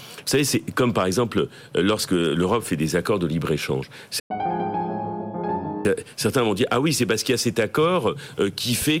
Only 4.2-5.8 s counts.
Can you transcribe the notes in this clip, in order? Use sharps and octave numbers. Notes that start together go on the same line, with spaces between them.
G#2 F#5
G5
F3 G#3 G#5
G#2 G5
F3 G#5
G#3
A2
F3 G#3
A2
F3 G#3
G#5
F#2 A5
D#3 G#3